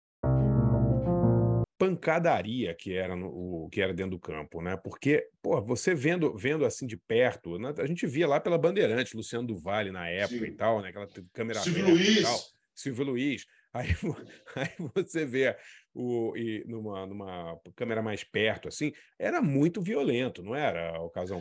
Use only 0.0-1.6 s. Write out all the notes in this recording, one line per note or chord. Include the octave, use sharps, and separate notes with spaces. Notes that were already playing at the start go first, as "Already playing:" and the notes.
C2
G#3
A#2
C2
C4
F3
A#2
A#2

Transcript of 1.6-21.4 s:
pancadaria que era no, o que era dentro do campo, né? Porque, pô, você vendo vendo assim de perto, né, a gente via lá pela Bandeirante, Luciano do Vale na época Sim. e tal, né? Aquela câmera Silvio aberta e Luiz. tal. Silvio Luiz. Aí, aí você vê o, e numa, numa câmera mais perto, assim, era muito violento, não era o casal